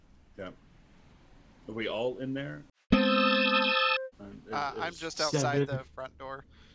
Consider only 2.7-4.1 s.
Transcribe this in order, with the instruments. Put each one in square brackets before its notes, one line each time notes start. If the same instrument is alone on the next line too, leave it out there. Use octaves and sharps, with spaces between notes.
[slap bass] G#3 B3 C4 [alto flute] C5 [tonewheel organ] A5 D#6 E6